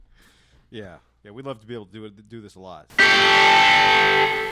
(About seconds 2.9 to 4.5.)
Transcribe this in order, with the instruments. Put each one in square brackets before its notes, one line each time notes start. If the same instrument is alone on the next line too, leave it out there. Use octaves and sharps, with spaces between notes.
[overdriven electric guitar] G4 A4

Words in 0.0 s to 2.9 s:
Yeah, yeah, we'd love to be able to do it, do this a lot.